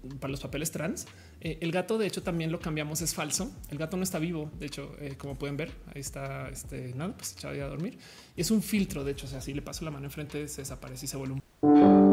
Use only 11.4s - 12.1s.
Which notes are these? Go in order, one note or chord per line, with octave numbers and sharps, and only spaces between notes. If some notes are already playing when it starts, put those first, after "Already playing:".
D3
G3